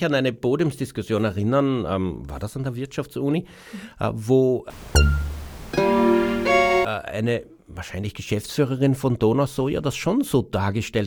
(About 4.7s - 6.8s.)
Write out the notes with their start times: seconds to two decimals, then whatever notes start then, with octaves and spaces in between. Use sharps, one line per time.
4.95 D2 F6
5.73 G3 A#3 F4 G#5
6.45 F#4 C#5 F5 F#5 A#5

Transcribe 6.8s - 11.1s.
eine wahrscheinlich Geschäftsführerin von Donausoja das schon so dargestellt